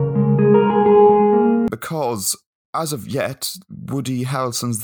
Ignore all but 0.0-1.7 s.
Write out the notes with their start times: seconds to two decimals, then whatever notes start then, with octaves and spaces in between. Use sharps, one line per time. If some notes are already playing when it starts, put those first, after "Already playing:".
Already playing: C#3 A#4
0.15 G#3
0.38 G#3 G#4
0.54 A#4
0.62 G#3
0.70 G#4
0.86 G#3 G#4
1.09 G#3
1.33 A#3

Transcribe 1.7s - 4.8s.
because as of yet, Woody Harrelson's